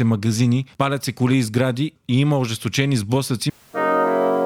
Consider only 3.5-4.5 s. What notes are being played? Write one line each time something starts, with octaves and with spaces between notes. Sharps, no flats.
C#3 F#3 A#3 D#4
E4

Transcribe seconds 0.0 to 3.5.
се магазини, палят се коли и сгради и има ожесточени сблъсъци